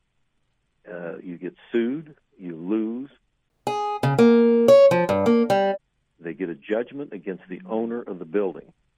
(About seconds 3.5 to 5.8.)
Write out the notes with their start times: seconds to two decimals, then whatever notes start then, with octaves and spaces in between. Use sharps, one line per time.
3.67 G#4
4.03 C#3
4.18 A#3
4.68 C#5
4.91 F3
5.09 G2
5.26 A#3
5.50 G3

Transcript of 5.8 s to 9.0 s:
They get a judgment against the owner of the building.